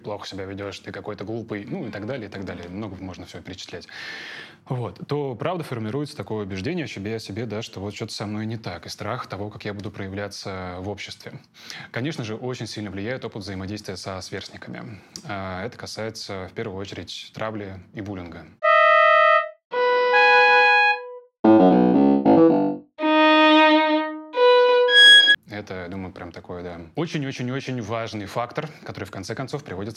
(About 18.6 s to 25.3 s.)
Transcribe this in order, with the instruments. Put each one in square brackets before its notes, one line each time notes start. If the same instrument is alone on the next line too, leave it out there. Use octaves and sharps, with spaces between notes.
[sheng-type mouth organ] D#5 E5
[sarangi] B4
[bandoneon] G#5
[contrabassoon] A2
F#2
B1
C#2
A1
E3
G1
[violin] D#4
B4
G#6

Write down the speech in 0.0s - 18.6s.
плохо себя ведешь, ты какой-то глупый, ну и так далее, и так далее. Много можно все перечислять. Вот. То правда формируется такое убеждение о себе, о себе, да, что вот что-то со мной не так, и страх того, как я буду проявляться в обществе. Конечно же, очень сильно влияет опыт взаимодействия со сверстниками. А, это касается, в первую очередь, травли и буллинга.